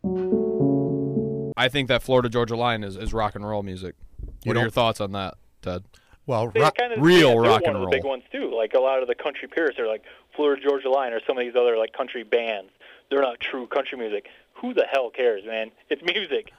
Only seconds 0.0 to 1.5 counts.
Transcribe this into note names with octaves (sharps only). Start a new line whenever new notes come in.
F#3
A3
C#3
C#3
A3